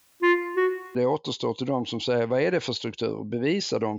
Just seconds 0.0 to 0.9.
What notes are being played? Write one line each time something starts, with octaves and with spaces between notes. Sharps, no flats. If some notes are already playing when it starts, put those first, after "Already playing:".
F4
F#4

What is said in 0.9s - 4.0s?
det återstår till de som säger vad är det för strukturer? Bevisa de